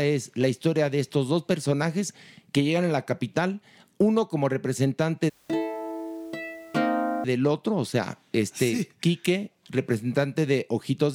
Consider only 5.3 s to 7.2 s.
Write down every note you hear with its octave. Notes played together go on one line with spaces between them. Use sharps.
E4 A4
E5
A#3 C4 D#4 A#4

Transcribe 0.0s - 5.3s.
es la historia de estos dos personajes que llegan a la capital, uno como representante